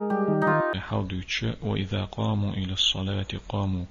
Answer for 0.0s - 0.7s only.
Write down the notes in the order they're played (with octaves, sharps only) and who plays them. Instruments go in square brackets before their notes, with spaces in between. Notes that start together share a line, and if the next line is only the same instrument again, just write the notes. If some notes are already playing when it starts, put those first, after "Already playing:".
Already playing: [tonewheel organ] G#3 [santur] D#4 A#4
[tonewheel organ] G3 [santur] G4
[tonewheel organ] D#3
[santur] D#4
[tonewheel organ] D#3 [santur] F4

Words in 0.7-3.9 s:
حال دوتش وإذا قاموا إلى الصلاة قاموا